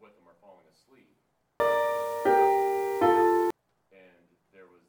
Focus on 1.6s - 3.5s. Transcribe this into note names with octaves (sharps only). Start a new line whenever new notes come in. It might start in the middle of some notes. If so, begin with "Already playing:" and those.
Already playing: A#4 D5
G4 A#4
F4 A4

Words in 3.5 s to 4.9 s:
And there was